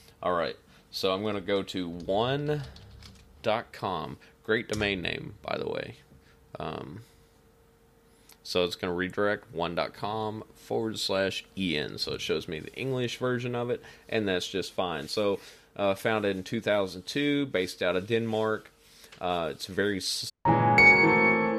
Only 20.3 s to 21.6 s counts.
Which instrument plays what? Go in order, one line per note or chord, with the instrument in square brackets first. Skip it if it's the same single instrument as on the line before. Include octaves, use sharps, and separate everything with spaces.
[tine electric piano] G1 A#2 [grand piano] E3 G#3 C#4 [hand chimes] G#5 A#5
[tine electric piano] F#4 [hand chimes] A#4 [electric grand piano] C#7
[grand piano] E3 A3 C4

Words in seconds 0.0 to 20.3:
All right, so I'm going to go to one.com. Great domain name, by the way. Um, so it's going to redirect one.com forward slash en. So it shows me the English version of it, and that's just fine. So uh, founded in 2002, based out of Denmark. Uh, it's a very